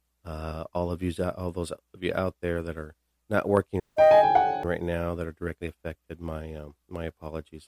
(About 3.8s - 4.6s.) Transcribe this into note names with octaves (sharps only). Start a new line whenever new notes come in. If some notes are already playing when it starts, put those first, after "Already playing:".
D#5 G5
G#5
G5
F#5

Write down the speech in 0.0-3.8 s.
uh, all of you, all those of you out there that are not working